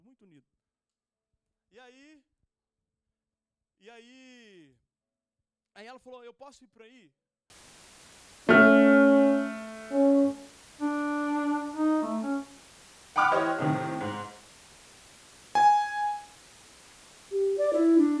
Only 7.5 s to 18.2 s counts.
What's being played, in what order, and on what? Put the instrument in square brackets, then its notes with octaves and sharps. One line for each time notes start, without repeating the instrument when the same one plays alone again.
[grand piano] A3 F6 [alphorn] C#4
[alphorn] C#4
[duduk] D4
D#4
A3
C#4
[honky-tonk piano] F#5 G5 B5 D6 F6 F#6
E3 G4 C5 C#5 D#5
A2 C3 D#3
G#2
[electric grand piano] G#5
[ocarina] G4
D5
E4
D4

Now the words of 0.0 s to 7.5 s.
muito unido. E aí e aí, aí ela falou: Eu posso ir por aí?